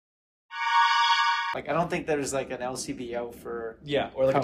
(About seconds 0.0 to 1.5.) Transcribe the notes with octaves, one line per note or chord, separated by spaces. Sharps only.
A#5 C#6 D6 F#6 G#6